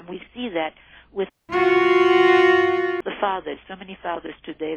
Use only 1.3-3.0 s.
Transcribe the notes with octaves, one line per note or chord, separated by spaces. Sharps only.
F4 F#4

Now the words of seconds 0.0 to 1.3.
and we see that with